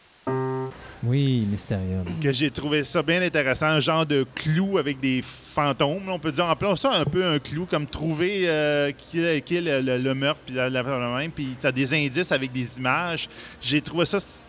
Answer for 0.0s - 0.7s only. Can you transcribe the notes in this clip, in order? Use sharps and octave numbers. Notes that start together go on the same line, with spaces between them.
C3